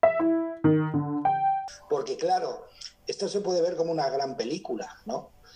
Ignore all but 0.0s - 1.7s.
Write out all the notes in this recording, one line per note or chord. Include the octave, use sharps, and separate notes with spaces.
E5
E4
D#3
D3
G5